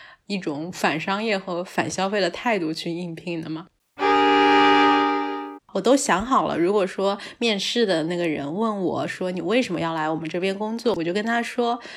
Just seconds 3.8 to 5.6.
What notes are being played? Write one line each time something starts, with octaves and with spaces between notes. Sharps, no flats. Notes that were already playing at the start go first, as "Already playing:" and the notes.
D4 G4 G#4 A#4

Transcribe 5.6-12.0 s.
我都想好了，如果说面试的那个人问我说你为什么要来我们这边工作，我就跟他说，